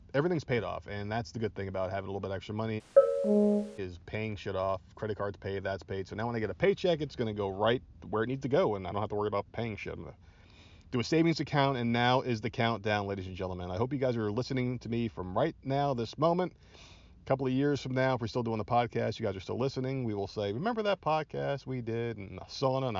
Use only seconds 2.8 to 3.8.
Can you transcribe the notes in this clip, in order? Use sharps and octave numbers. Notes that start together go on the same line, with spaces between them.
A#4 C#5
G#3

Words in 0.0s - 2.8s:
everything's paid off, and that's the good thing about having a little bit extra money